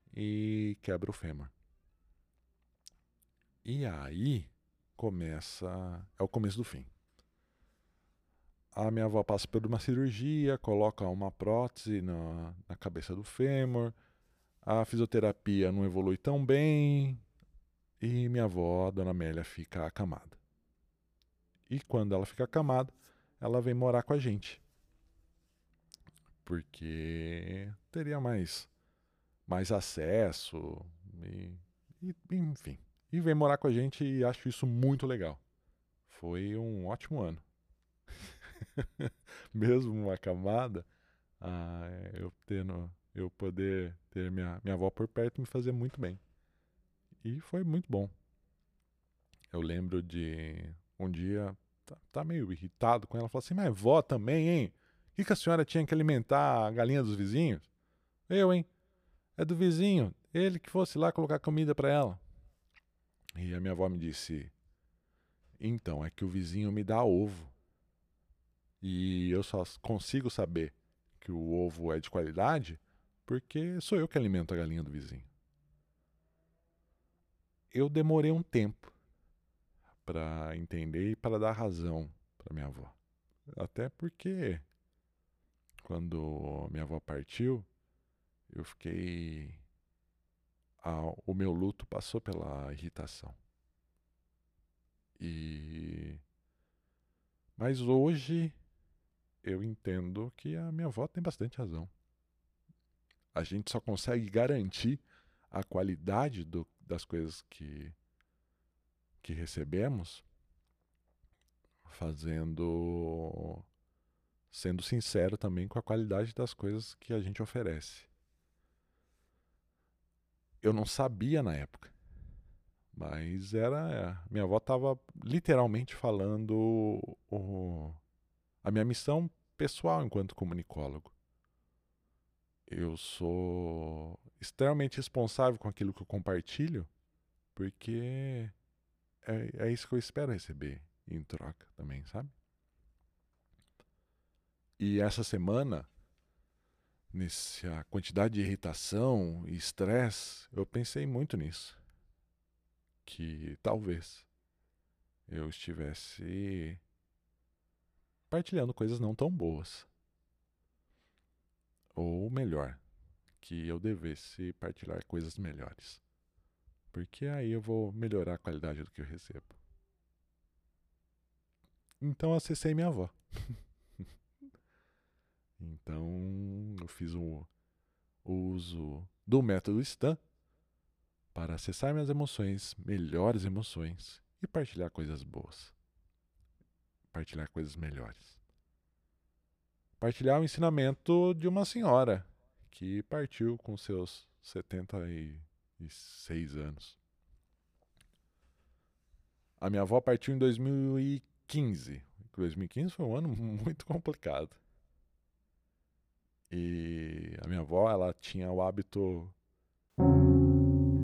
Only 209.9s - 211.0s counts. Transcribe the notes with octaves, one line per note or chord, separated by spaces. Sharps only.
E2 C#3 F#3 C4 C#4